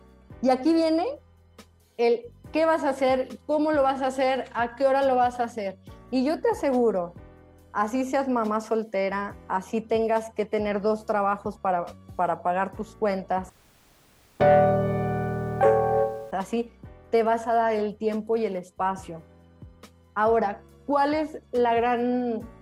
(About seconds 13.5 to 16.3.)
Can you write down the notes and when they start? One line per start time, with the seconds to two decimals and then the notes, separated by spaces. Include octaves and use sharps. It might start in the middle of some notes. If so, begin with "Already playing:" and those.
14.40 D#1 D5 F#5
15.61 A4 C#5 G5